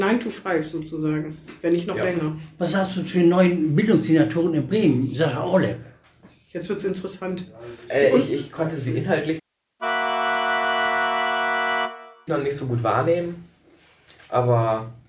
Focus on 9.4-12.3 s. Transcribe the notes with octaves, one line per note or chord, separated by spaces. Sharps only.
A#3 F#4 E5 B5 D6 F#6